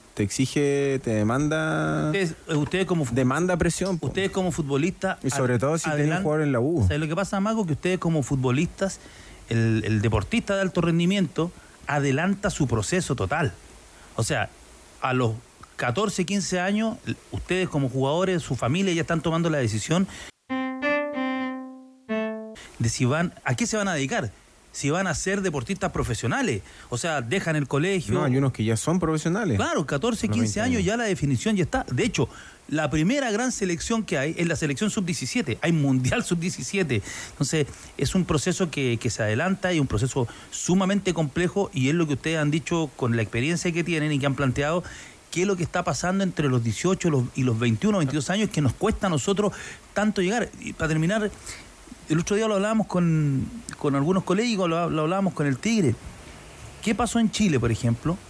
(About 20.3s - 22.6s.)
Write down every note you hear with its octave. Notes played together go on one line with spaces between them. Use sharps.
C4
D4
C4
A3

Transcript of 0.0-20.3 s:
te exige, te demanda. Ustedes, eh, ustedes como demanda presión. Ustedes como futbolistas. Y sobre todo si adelan- jugador en la U. ¿Sabes lo que pasa, Mago? Que ustedes como futbolistas, el, el deportista de alto rendimiento adelanta su proceso total. O sea, a los 14, 15 años, ustedes como jugadores, su familia ya están tomando la decisión